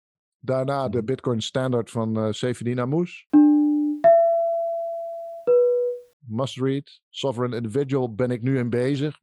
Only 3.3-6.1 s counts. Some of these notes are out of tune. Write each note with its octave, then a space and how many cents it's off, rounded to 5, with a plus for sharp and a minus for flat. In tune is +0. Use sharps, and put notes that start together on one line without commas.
D4 +20
E5 +30
B4 -20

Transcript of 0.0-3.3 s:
Daarna de Bitcoin Standard van uh, Severin Amous.